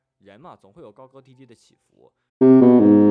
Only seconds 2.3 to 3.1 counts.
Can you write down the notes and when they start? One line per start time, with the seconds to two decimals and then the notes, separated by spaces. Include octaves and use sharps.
2.41 C3
2.61 B2
2.80 G#2